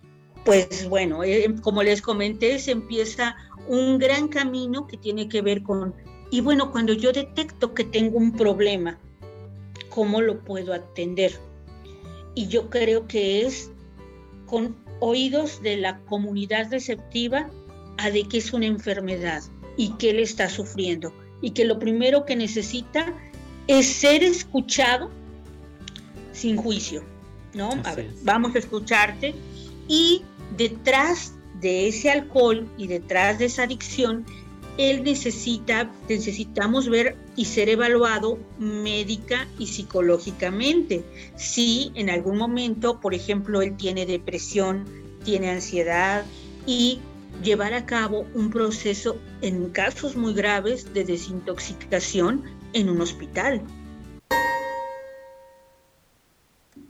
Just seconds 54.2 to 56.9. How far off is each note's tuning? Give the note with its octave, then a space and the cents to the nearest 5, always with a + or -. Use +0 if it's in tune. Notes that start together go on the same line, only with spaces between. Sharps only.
C5 +40 A#5 +5